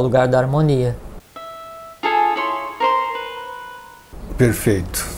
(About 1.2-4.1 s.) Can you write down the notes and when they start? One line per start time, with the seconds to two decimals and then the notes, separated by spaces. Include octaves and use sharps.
1.36 E5
2.03 F4 G#4 A4 G#5
2.36 E4 C#5 C6
2.80 A#4 C5 C6
3.15 B4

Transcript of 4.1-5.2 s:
Perfeito.